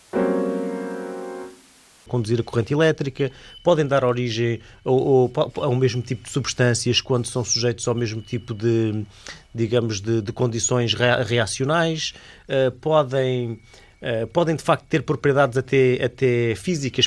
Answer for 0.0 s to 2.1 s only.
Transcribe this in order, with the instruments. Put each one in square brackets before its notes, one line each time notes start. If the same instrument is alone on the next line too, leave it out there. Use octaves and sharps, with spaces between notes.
[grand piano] F#3 G3 A#3 C4 C#4